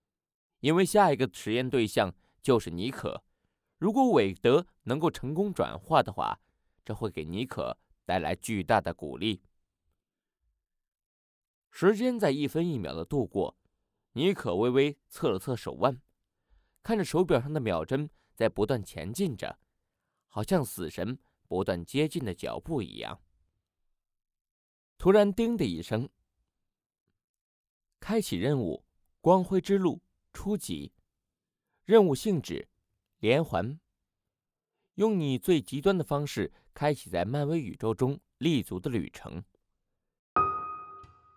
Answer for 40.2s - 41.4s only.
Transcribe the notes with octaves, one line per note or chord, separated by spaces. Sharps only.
D#6